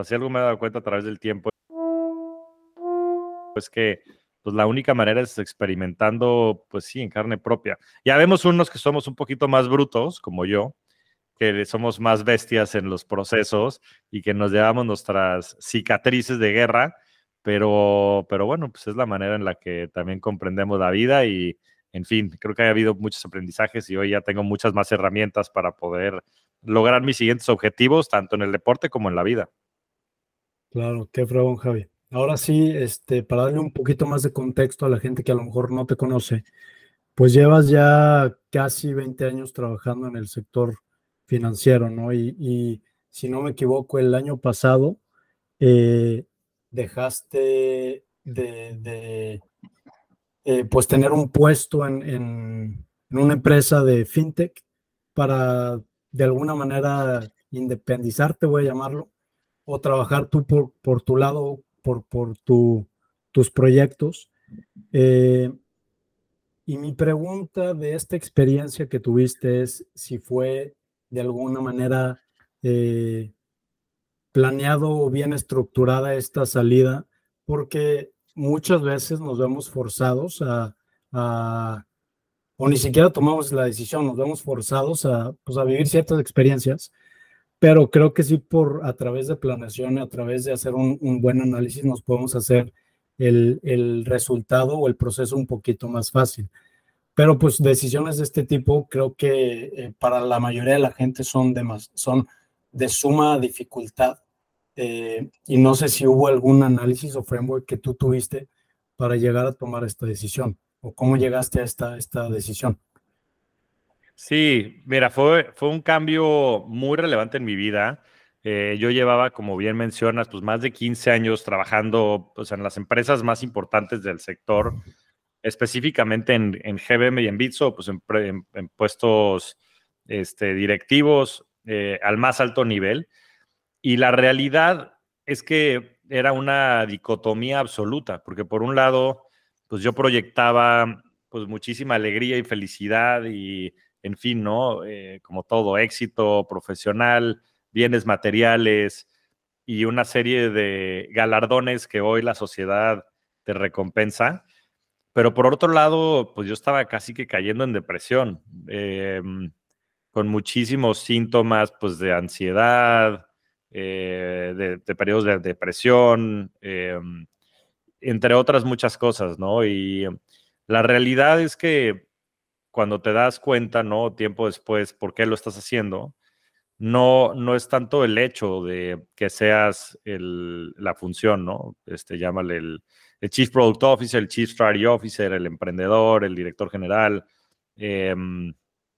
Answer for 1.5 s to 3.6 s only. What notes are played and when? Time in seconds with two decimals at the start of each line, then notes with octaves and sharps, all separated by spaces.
1.72 E4
2.79 F4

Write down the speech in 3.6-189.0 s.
es que pues la única manera es experimentando, pues sí, en carne propia. Ya vemos unos que somos un poquito más brutos, como yo, que somos más bestias en los procesos y que nos llevamos nuestras cicatrices de guerra, pero, pero bueno, pues es la manera en la que también comprendemos la vida y, en fin, creo que ha habido muchos aprendizajes y hoy ya tengo muchas más herramientas para poder lograr mis siguientes objetivos, tanto en el deporte como en la vida. Claro, qué fregón, Javi. Ahora sí, este, para darle un poquito más de contexto a la gente que a lo mejor no te conoce, pues llevas ya casi 20 años trabajando en el sector financiero, ¿no? Y, si no me equivoco, el año pasado eh, dejaste de, eh, pues tener un puesto en, una empresa de fintech para de alguna manera independizarte, voy a llamarlo, o trabajar tú por, tu lado, por, por tus proyectos. Eh, y mi pregunta de esta experiencia que tuviste es si fue de alguna manera eh, planeado o bien estructurada esta salida, porque muchas veces nos vemos forzados a, o ni siquiera tomamos la decisión, nos vemos forzados a, pues, a vivir ciertas experiencias, pero creo que sí por a través de planeación y a través de hacer un, buen análisis nos podemos hacer el, el, resultado o el proceso un poquito más fácil. Pero pues decisiones de este tipo creo que eh, para la mayoría de la gente son, de son de suma dificultad. Eh, y no sé si hubo algún análisis o framework que tú tuviste para llegar a tomar esta decisión o cómo llegaste a esta, esta decisión. Sí, mira, fue, fue un cambio muy relevante en mi vida. Eh, yo llevaba, como bien mencionas, pues más de 15 años trabajando pues, en las empresas más importantes del sector, específicamente en, en GBM y en Bitso, pues en, puestos este, directivos eh, al más alto nivel. Y la realidad es que era una dicotomía absoluta, porque por un lado, pues yo proyectaba pues muchísima alegría y felicidad y en fin, ¿no? Eh, como todo, éxito profesional, bienes materiales y una serie de galardones que hoy la sociedad te recompensa. Pero por otro lado, pues yo estaba casi que cayendo en depresión, em, con muchísimos síntomas pues de ansiedad, eh, de, periodos de depresión, em, entre otras muchas cosas, ¿no? Y la realidad es que cuando te das cuenta, ¿no? Tiempo después, por qué lo estás haciendo, no, no es tanto el hecho de que seas el, la función, ¿no? Este, llámale el, Chief Product Officer, el Chief Strategy Officer, el emprendedor, el director general, em,